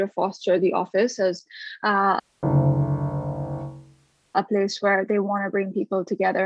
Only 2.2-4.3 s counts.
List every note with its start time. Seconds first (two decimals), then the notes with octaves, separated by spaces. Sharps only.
2.43 F#1 D2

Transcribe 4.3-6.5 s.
a place where they want to bring people together.